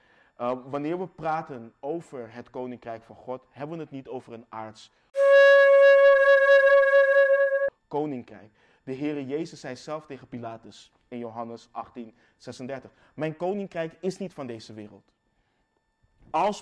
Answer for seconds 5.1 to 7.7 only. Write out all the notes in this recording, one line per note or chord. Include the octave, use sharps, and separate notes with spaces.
C#5